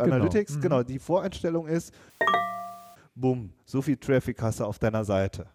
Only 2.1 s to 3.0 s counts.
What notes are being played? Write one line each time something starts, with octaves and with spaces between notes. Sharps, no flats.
E5
D6
F5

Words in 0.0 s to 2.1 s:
Analytics, genau. genau, die Voreinstellung ist,